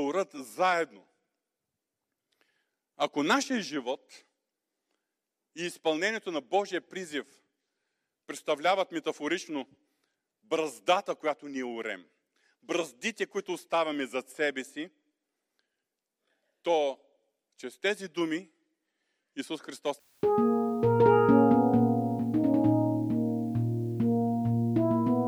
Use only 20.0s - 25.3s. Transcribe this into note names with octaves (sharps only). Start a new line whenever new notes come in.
G#4
A#3
A#2 A#4
A#4
G#4
A#3 C#4
B3
A#2 A#3
A#3
D#4
C#4
D#4
A#2 D#4
A#3
A#2
A#3
A#2
E4
A#3
B3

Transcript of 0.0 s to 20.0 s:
урат заедно. Ако нашия живот и изпълнението на Божия призив представляват метафорично бръздата, която ние урем, бръздите, които оставаме зад себе си, то чрез тези думи Исус Христос